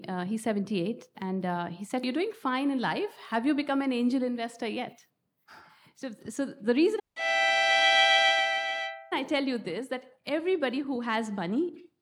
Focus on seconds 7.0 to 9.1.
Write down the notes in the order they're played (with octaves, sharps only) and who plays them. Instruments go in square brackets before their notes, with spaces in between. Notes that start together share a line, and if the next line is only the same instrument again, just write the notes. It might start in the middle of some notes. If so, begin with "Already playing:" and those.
[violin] E5 G5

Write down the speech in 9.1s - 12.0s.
I tell you this that everybody who has money